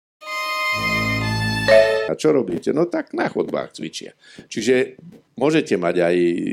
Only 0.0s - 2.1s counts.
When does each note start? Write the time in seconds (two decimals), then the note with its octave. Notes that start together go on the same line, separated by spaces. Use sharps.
0.25 D#5 C6
0.75 A1
1.23 A5
1.68 A4 C#5 D#5 E5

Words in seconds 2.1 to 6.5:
A čo robíte? No tak na chodbách cvičia. Čiže môžete mať aj